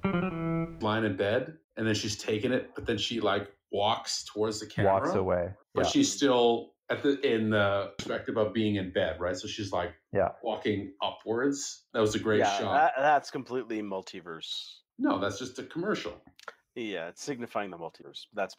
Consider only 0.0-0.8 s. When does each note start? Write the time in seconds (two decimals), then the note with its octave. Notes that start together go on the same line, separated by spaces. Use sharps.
0.05 G3
0.13 F3
0.22 F#3
0.31 E3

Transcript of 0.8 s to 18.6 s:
lying in bed and then she's taking it, but then she like walks towards the camera, Walks away. but Yeah. she's still at the in the perspective of being in bed, right? So she's like Yeah. walking upwards. That was a great yeah, shot. that, that's completely multiverse. no, that's just a commercial. Yeah, it's signifying the multiverse. That's